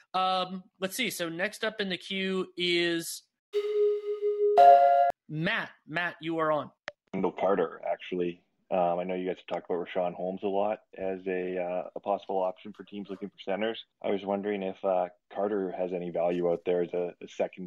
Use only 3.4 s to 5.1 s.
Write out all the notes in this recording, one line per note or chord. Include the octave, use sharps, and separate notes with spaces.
G#4
C#5 F5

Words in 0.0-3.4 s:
Um, let's see. So next up in the queue is